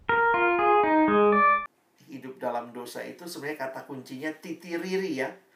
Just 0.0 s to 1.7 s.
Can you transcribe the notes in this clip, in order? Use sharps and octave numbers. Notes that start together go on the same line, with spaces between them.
A#4
F4
G#4
D#4
G#3
D5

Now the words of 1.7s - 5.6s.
hidup dalam dosa itu sebenarnya kata kuncinya titiriri ya.